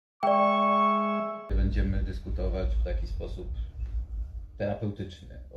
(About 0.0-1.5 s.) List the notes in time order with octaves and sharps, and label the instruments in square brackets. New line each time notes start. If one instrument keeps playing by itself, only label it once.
[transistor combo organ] G#3 E5 [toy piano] D5 G5 [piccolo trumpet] C#6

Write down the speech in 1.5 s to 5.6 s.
będziemy dyskutować w taki sposób terapeutyczny o,